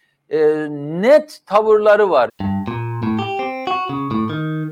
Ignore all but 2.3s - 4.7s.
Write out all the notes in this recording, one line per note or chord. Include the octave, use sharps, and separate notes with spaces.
G2
A#2
A2
G4
C4
F#4
C#3
A2
D#3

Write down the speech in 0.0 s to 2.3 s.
e, net tavırları var.